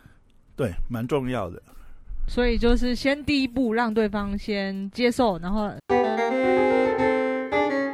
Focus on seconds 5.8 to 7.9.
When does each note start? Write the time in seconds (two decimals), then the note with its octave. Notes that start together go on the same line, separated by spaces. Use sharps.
5.89 B3 G4
6.03 A3
6.17 A#3
6.30 C4
6.43 F#4
6.57 G#4
6.70 A#4
6.85 A4
6.98 C4 A4
7.52 D4 G#4
7.70 C#4